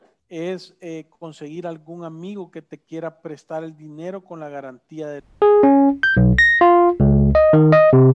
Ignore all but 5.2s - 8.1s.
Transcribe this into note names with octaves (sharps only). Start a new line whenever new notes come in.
G#4
C#4
G6
B1
A#6
F4
C#2
D#5
D#3
D#5
C3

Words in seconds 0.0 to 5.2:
es eh, conseguir algún amigo que te quiera prestar el dinero con la garantía de